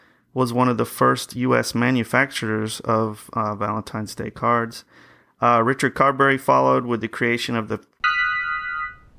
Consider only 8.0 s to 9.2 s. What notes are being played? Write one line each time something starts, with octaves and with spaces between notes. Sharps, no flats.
D#6 F6 F#6 B6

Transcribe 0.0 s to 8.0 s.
was one of the first U.S. manufacturers of uh, Valentine's Day cards. Uh, Richard Cadbury followed with the creation of the